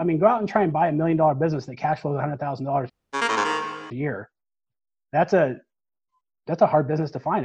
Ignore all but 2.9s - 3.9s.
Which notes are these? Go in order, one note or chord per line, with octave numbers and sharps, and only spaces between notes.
C#3
A#3
A2
G#2
D#3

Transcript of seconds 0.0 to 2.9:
mean, go out and try and buy a million dollar business that cash flows $100,000